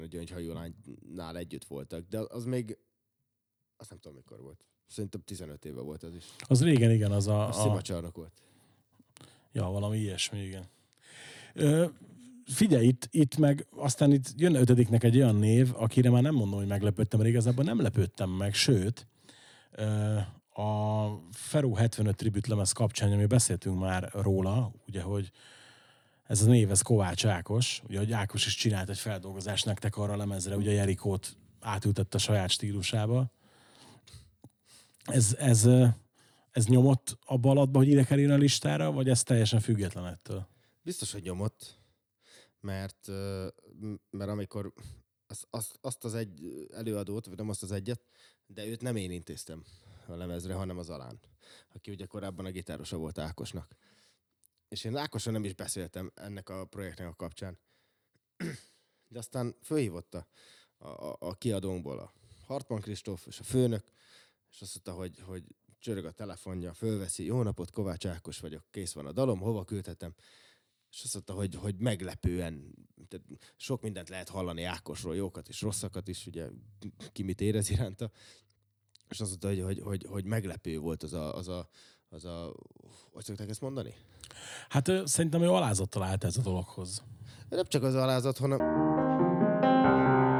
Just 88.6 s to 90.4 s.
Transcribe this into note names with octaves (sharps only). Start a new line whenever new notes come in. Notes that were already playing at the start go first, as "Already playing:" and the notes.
Already playing: D#2 D#4
D#3
C4
F3
G#3
C4
C2
C3